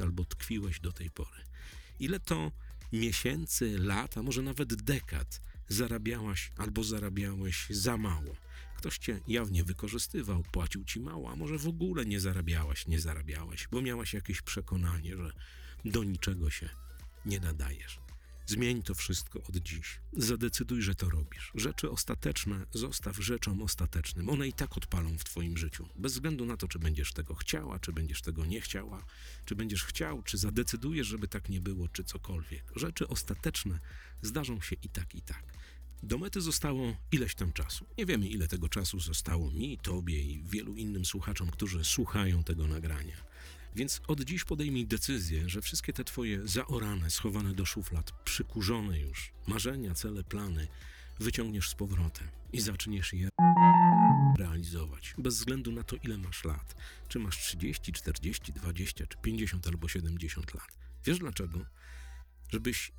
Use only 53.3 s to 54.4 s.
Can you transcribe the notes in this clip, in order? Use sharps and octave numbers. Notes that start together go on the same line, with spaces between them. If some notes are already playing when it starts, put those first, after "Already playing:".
F3 G#5
F3 A#5
F3 A5
A3 G#5
C#3